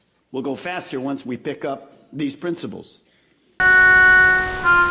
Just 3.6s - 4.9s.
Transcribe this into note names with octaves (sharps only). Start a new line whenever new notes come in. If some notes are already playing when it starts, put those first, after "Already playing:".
Already playing: F#4
F4